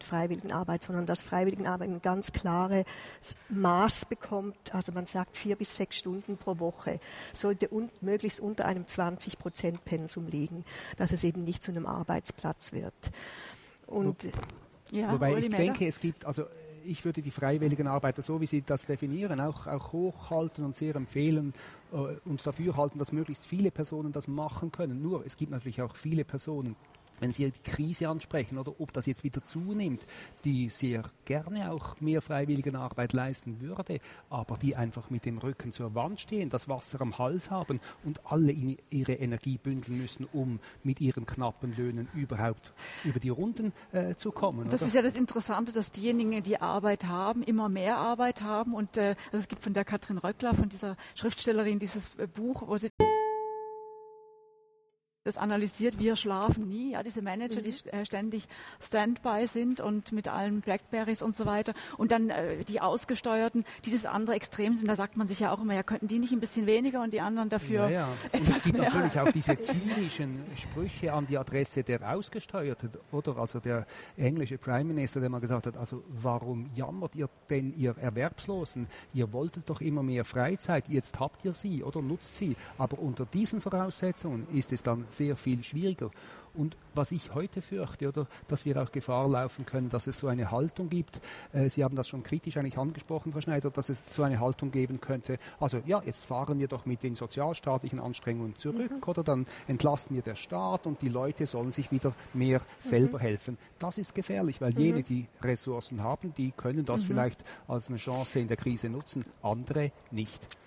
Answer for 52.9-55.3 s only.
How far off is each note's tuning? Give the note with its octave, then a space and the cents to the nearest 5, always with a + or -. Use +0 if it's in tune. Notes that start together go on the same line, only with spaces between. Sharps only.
A4 -25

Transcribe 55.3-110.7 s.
das analysiert, wir schlafen nie, ja, diese Manager, mhm. die äh, ständig Standby sind und mit allen Blackberries und so weiter. Und dann äh, die Ausgesteuerten, die das andere Extrem sind, da sagt man sich ja auch immer, ja, könnten die nicht ein bisschen weniger und die anderen dafür ja, ja. Und es gibt mehr. natürlich auch diese zynischen Sprüche an die Adresse der Ausgesteuerten, oder? Also der englische Prime Minister, der mal gesagt hat, also warum jammert ihr denn ihr Erwerbslosen? Ihr wolltet doch immer mehr Freizeit, jetzt habt ihr sie oder nutzt sie. Aber unter diesen Voraussetzungen ist es dann sehr viel schwieriger. Und was ich heute fürchte, oder, dass wir auch Gefahr laufen können, dass es so eine Haltung gibt. Äh, Sie haben das schon kritisch eigentlich angesprochen, Frau Schneider, dass es so eine Haltung geben könnte. Also ja, jetzt fahren wir doch mit den sozialstaatlichen Anstrengungen zurück, mhm. oder dann entlasten wir der Staat und die Leute sollen sich wieder mehr selber mhm. helfen. Das ist gefährlich, weil mhm. jene, die Ressourcen haben, die können das mhm. vielleicht als eine Chance in der Krise nutzen, andere nicht.